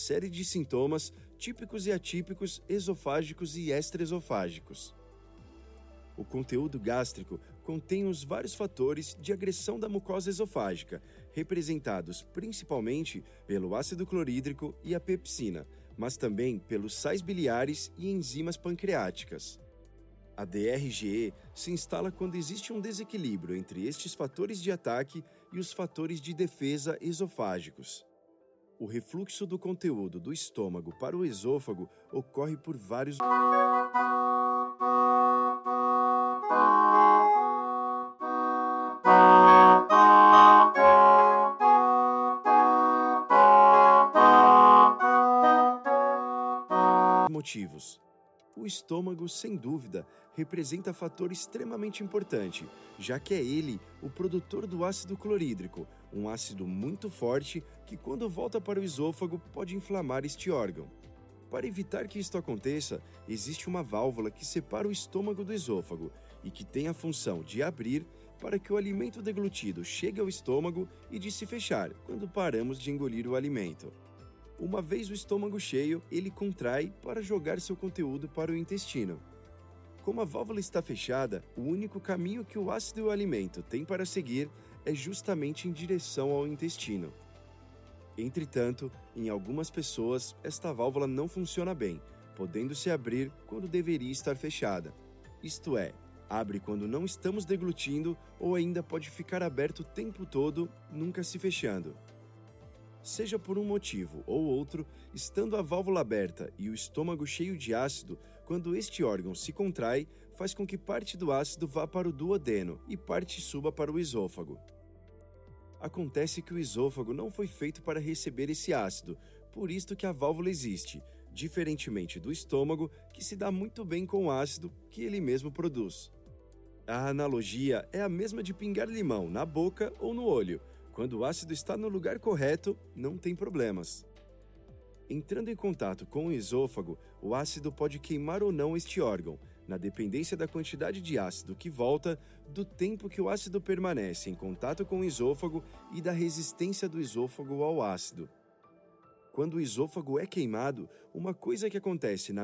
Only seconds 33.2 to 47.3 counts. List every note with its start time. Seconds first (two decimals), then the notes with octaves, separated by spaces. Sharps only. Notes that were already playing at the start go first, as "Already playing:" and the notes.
Already playing: B3 F#4
33.30 B4 B5
33.51 C#5 C#6
33.73 B4 B5
33.94 B3 F#4 B4 B5
34.80 B3 F#4
35.65 B3 F#4
36.42 G#4
36.49 G#3 B3 D#4 F#4 B4
36.92 G#4
37.35 B3 F#4
38.20 B3 D#4 F#4
39.04 F#3 B3 D#4 F#4 B4 B5
39.47 C#5 C#6
39.90 G#3 D#4 F#4 D#5 D#6
40.32 D#5 D#6
40.75 G#3 C#4 F#4 C#5 C#6
41.17 G#4 G#5
41.60 B3 F#4 G#4 G#5
42.45 B3 D#4 F#4 G#4 G#5
43.30 G#3 C#4 F#4 B4 B5
43.72 G#4 G#5
44.14 G#3 B3 D#4 F#4 D#5
44.99 B3 F#4 F#5
45.42 D#4 D#5
45.85 B3 C#4 F#4 C#5
46.70 F#3 B3 D#4 F#4 D#5